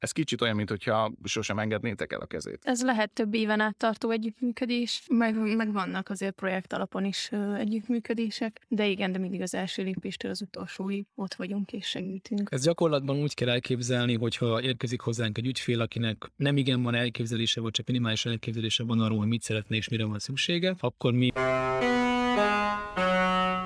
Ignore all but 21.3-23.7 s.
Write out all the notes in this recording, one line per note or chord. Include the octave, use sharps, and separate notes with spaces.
C3
B3
G#3
F#3